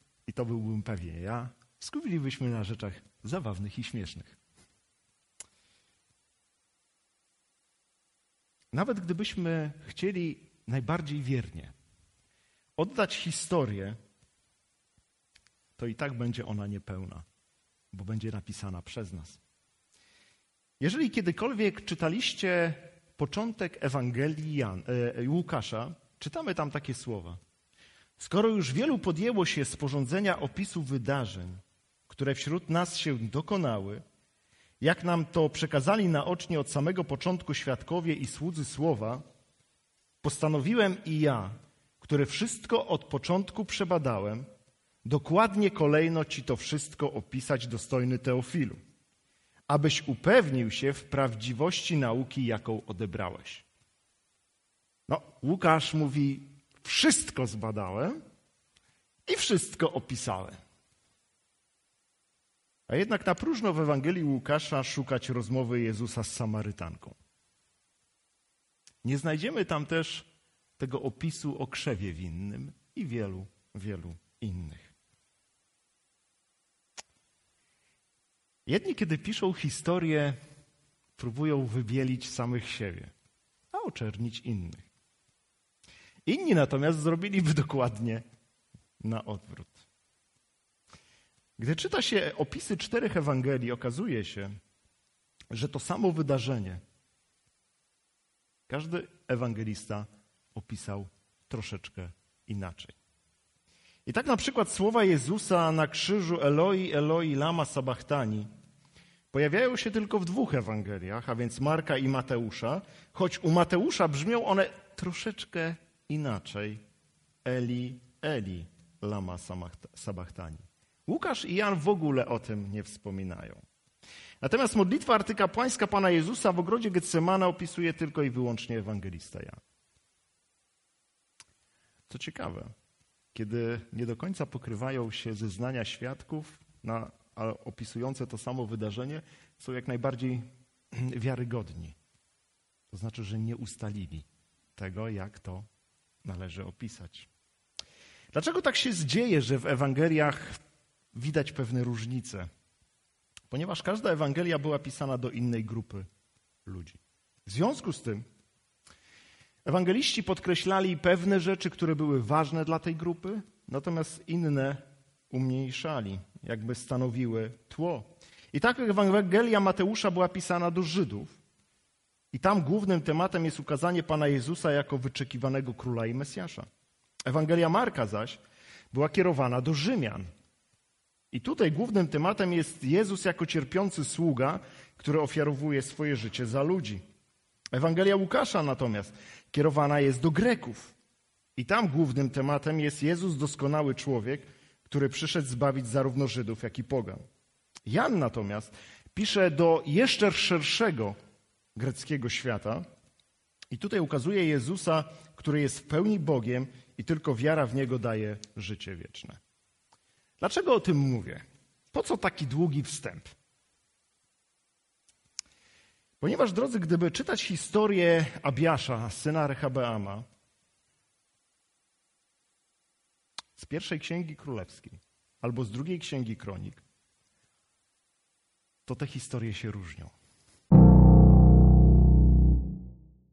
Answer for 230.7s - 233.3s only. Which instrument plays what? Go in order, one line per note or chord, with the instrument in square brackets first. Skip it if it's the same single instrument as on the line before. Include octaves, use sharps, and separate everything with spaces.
[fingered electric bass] B1 B2 D#3 F#3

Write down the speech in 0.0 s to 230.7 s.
i to byłbym pewnie ja, skupilibyśmy na rzeczach zabawnych i śmiesznych. Nawet gdybyśmy chcieli najbardziej wiernie oddać historię, to i tak będzie ona niepełna, bo będzie napisana przez nas. Jeżeli kiedykolwiek czytaliście początek Ewangelii Jan, e, Łukasza, czytamy tam takie słowa. Skoro już wielu podjęło się sporządzenia opisu wydarzeń, które wśród nas się dokonały, jak nam to przekazali naocznie od samego początku świadkowie i słudzy słowa, postanowiłem i ja, który wszystko od początku przebadałem, dokładnie kolejno ci to wszystko opisać, dostojny Teofilu, abyś upewnił się w prawdziwości nauki, jaką odebrałeś. No, Łukasz mówi, wszystko zbadałem i wszystko opisałem. A jednak na próżno w Ewangelii Łukasza szukać rozmowy Jezusa z Samarytanką. Nie znajdziemy tam też tego opisu o krzewie winnym i wielu, wielu innych. Jedni, kiedy piszą historię, próbują wybielić samych siebie, a oczernić innych. Inni natomiast zrobiliby dokładnie na odwrót. Gdy czyta się opisy czterech Ewangelii, okazuje się, że to samo wydarzenie każdy ewangelista opisał troszeczkę inaczej. I tak na przykład słowa Jezusa na krzyżu Eloi, Eloi, lama sabachthani pojawiają się tylko w dwóch Ewangeliach, a więc Marka i Mateusza, choć u Mateusza brzmią one troszeczkę inaczej. Eli, Eli, lama sabachthani. Łukasz i Jan w ogóle o tym nie wspominają. Natomiast modlitwa artykapłańska Pana Jezusa w ogrodzie Getsemana opisuje tylko i wyłącznie ewangelista Jan. Co ciekawe, kiedy nie do końca pokrywają się zeznania świadków na, opisujące to samo wydarzenie, są jak najbardziej wiarygodni. To znaczy, że nie ustalili tego, jak to należy opisać. Dlaczego tak się dzieje, że w Ewangeliach widać pewne różnice? Ponieważ każda Ewangelia była pisana do innej grupy ludzi. W związku z tym ewangeliści podkreślali pewne rzeczy, które były ważne dla tej grupy, natomiast inne umniejszali, jakby stanowiły tło. I tak Ewangelia Mateusza była pisana do Żydów. I tam głównym tematem jest ukazanie Pana Jezusa jako wyczekiwanego króla i Mesjasza. Ewangelia Marka zaś była kierowana do Rzymian. I tutaj głównym tematem jest Jezus jako cierpiący sługa, który ofiarowuje swoje życie za ludzi. Ewangelia Łukasza natomiast kierowana jest do Greków. I tam głównym tematem jest Jezus doskonały człowiek, który przyszedł zbawić zarówno Żydów, jak i pogan. Jan natomiast pisze do jeszcze szerszego greckiego świata i tutaj ukazuje Jezusa, który jest w pełni Bogiem i tylko wiara w Niego daje życie wieczne. Dlaczego o tym mówię? Po co taki długi wstęp? Ponieważ, drodzy, gdyby czytać historię Abiasza, syna Rehabeama, z pierwszej księgi królewskiej albo z drugiej księgi kronik, to te historie się różnią.